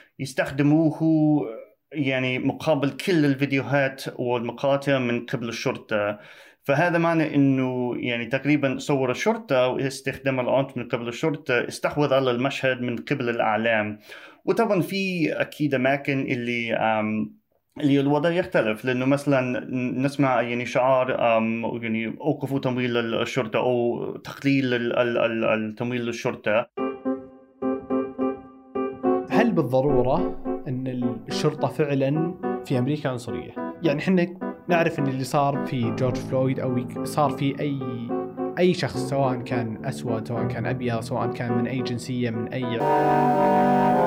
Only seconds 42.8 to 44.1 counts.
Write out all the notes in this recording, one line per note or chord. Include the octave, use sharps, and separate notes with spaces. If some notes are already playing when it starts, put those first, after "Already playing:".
Already playing: D3 G3 B3 D#4
D3 G3 B3 D#4
F3 G#3